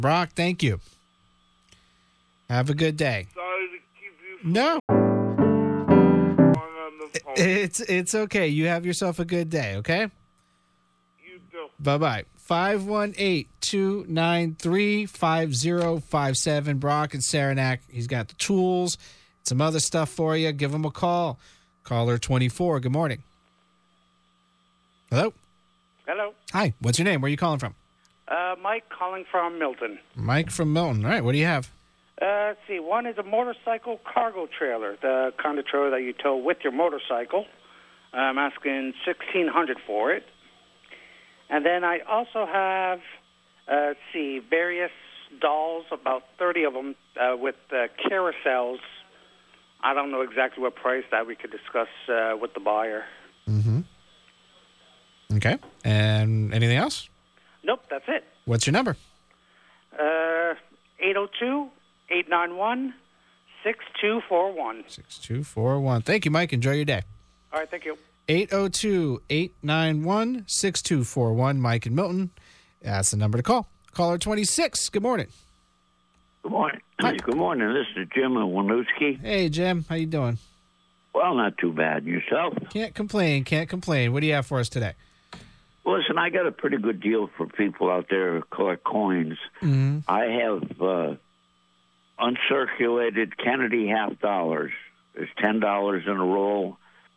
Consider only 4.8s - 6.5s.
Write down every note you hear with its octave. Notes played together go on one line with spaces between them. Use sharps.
A2 G3 B3 D4
G2 D3 A3
F2 D3 G3 B3
C3 E3 G3 D4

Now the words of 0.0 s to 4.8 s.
Brock, thank you. Have a good day. Sorry to keep you No.